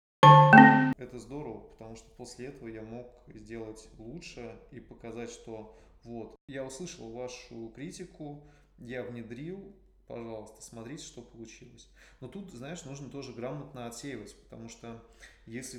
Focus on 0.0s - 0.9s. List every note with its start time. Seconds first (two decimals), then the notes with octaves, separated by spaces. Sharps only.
0.23 D3 A5
0.53 A3 C4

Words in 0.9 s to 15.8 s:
Это здорово, потому что после этого я мог сделать лучше и показать, что вот, я услышал вашу критику, я внедрил, пожалуйста, смотрите, что получилось. Но тут, знаешь, нужно тоже грамотно отсеивать, потому что если